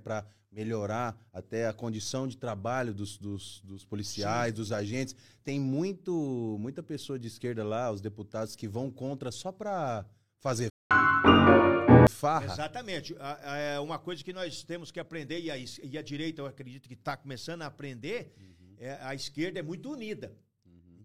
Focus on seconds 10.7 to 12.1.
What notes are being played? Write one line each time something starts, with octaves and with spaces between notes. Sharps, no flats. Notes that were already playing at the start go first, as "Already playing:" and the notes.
C6 C#6 E6 F#6
F#1 D3 D6 D#6 F7
F4 A#4 C#5 D5 C#6
F2 B2 G#3 B3 D4 D#4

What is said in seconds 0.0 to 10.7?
Para melhorar até a condição de trabalho dos, dos, dos policiais, dos agentes. Tem muito, muita pessoa de esquerda lá, os deputados, que vão contra só para fazer